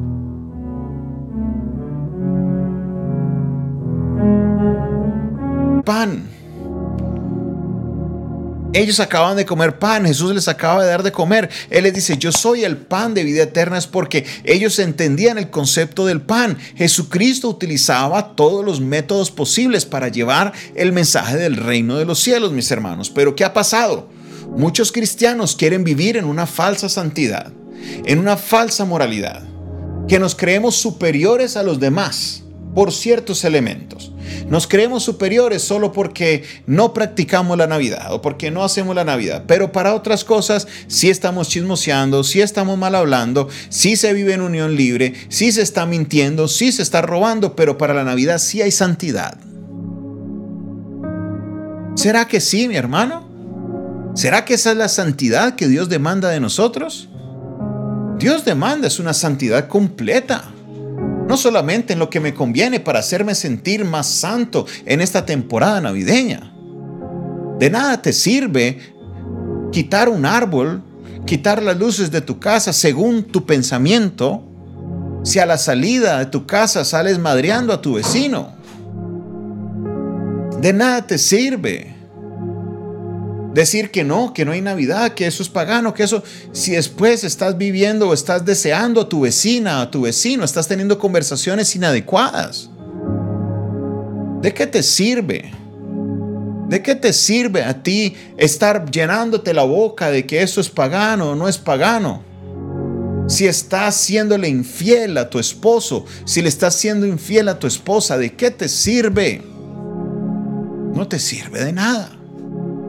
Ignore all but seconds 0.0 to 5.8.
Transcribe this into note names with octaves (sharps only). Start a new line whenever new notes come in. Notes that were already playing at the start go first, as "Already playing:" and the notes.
Already playing: E2 B2
D2 C#3 B3
C#2 B2 A3
D3
D2 C#3 F#3
E2 C#3
E2 B2
G#3
D2 C#3 G#3
A3
E2 B2 C#4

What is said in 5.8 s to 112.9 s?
pan. Ellos acaban de comer pan, Jesús les acaba de dar de comer. Él les dice, yo soy el pan de vida eterna, es porque ellos entendían el concepto del pan. Jesucristo utilizaba todos los métodos posibles para llevar el mensaje del reino de los cielos, mis hermanos. Pero ¿qué ha pasado? Muchos cristianos quieren vivir en una falsa santidad, en una falsa moralidad, que nos creemos superiores a los demás por ciertos elementos. Nos creemos superiores solo porque no practicamos la Navidad o porque no hacemos la Navidad. Pero para otras cosas sí estamos chismoseando, sí estamos mal hablando, sí se vive en unión libre, sí se está mintiendo, sí se está robando, pero para la Navidad sí hay santidad. ¿Será que sí, mi hermano? ¿Será que esa es la santidad que Dios demanda de nosotros? Dios demanda es una santidad completa no solamente en lo que me conviene para hacerme sentir más santo en esta temporada navideña. De nada te sirve quitar un árbol, quitar las luces de tu casa según tu pensamiento, si a la salida de tu casa sales madreando a tu vecino. De nada te sirve decir que no, que no hay Navidad, que eso es pagano, que eso, si después estás viviendo o estás deseando a tu vecina, a tu vecino, estás teniendo conversaciones inadecuadas. ¿De qué te sirve? ¿De qué te sirve a ti estar llenándote la boca de que eso es pagano o no es pagano? Si estás siéndole infiel a tu esposo, si le estás siendo infiel a tu esposa, ¿de qué te sirve? No te sirve de nada.